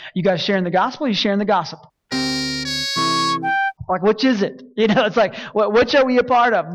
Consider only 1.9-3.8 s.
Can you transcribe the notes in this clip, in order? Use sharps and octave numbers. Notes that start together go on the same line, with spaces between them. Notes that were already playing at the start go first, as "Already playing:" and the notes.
D2 C4 G4 A#4
C#5
C3 E3 A3 C#6
G5